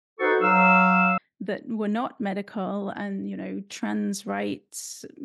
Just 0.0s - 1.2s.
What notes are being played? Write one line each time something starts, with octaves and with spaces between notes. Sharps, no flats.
D#4 F#4 A4 B4 C5 C#6
F#3 F5 E6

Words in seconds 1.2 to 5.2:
that were not medical and, you know, trans rights,